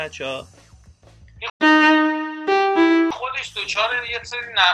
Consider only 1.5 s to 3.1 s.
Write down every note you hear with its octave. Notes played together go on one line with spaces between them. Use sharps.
D#4
G4
E4